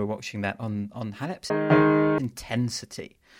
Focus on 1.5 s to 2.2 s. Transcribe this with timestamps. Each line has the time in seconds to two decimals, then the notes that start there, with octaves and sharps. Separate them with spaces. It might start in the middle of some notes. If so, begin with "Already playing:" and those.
Already playing: D#3 G#3 D#4
1.70 D#3 G#3 D#4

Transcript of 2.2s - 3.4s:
intensity